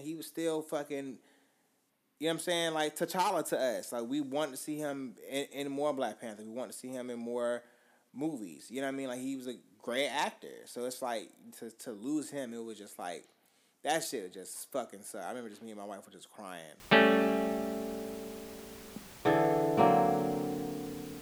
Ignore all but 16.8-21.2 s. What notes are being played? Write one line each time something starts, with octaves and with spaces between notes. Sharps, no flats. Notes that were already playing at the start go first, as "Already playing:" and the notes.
G3 A3 C#4
D3 E3 G#4 A4
D3 F#3 A#3 C4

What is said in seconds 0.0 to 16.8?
He was still fucking. You know what I'm saying? Like T'Challa to us. Like we want to see him in, in more Black Panther. We want to see him in more movies. You know what I mean? Like he was a great actor. So it's like to to lose him, it was just like that shit just fucking sucked. I remember just me and my wife were just crying.